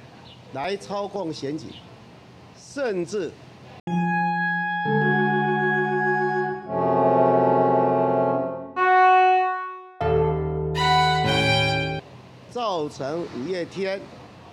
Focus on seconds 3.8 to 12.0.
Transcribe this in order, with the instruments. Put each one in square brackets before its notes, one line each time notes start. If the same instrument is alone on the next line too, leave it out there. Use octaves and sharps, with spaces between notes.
[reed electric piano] F3 [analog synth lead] G#5
[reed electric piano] D3 G#3 [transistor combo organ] A4
[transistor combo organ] F#4
[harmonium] F#2 C3 F3 A3 C#4
[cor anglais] F#4
[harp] D#1 A4 [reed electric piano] F5
[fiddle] F#5 B5
[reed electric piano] A2 [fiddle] C#4 G5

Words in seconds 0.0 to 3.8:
来操控选举，甚至